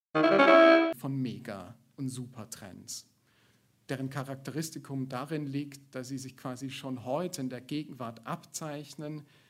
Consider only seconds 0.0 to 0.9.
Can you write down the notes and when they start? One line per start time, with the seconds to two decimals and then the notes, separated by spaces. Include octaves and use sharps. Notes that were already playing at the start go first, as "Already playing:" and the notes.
0.15 D#3
0.23 E4
0.31 G3
0.39 C#4
0.47 E4